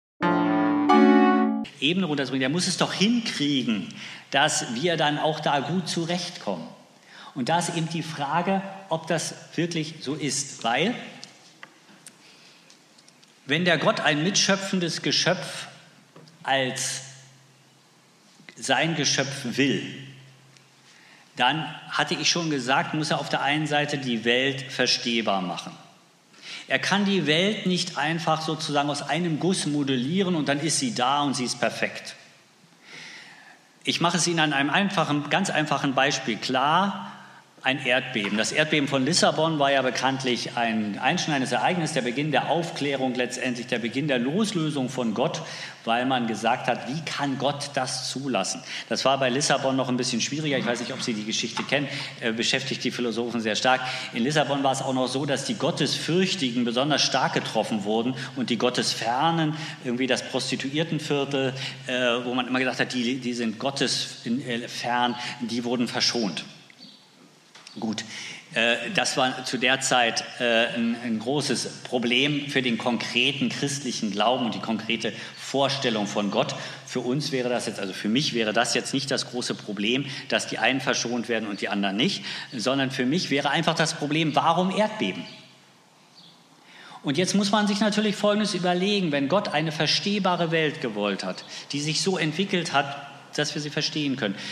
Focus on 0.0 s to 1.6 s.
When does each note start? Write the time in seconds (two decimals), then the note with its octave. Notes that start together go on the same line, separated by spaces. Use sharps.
0.23 D#2 A2 F3 D4
0.89 A3 C#4 F#4 F#5 G#5 D6